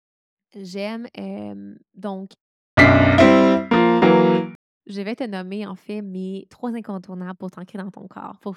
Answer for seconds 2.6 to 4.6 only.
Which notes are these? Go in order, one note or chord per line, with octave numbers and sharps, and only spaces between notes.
B1 F#2 D4 B6 C7
G3 C4 E4
F3 A#3
E3 F#3 A#3